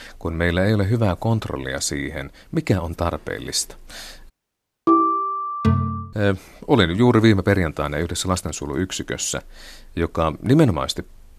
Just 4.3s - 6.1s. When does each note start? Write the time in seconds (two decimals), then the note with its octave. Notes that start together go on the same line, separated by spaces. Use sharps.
4.87 E4 G4 D6
5.65 F#2 C3 A3